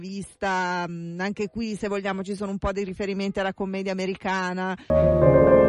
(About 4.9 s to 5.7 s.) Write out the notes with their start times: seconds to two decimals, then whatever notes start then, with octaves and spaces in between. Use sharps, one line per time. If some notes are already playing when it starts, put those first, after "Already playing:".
Already playing: D#2 C#5 D#5
5.02 F3
5.21 C#3 C5 D5
5.34 C5
5.41 A3
5.47 C5 D5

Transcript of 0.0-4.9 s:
vista, anche qui se vogliamo ci sono un po' dei riferimenti alla commedia americana,